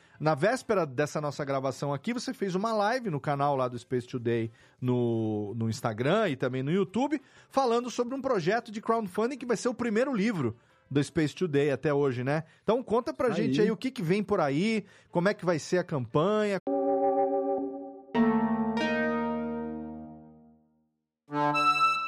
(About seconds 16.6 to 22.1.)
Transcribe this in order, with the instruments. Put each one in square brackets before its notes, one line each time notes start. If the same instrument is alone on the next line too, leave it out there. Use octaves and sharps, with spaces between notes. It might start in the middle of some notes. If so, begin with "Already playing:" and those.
[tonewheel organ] C#4 G4
[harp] D#2 A#3 A#5 [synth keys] A3
[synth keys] D#4 A#4
[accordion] D3
E6